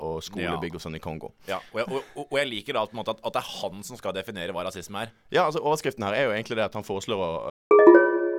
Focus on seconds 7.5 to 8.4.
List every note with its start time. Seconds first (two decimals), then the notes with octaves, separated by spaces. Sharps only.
7.71 G#4
7.79 D#5
7.87 F4
7.95 C#5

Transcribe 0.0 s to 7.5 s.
og skolebygg og sånn i Kongo. Ja, og jeg, og, og- jeg liker da måte at, at det er han som skal definere hva rasisme er. Ja, altså Overskriften her er jo egentlig det at han foreslår å